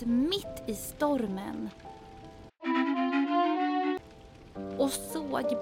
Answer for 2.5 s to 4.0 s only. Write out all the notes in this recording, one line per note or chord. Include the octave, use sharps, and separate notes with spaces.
C4 E4
C4
C#4
C4 F4
C#4
D4 F4
D#4
D4 F#4
D4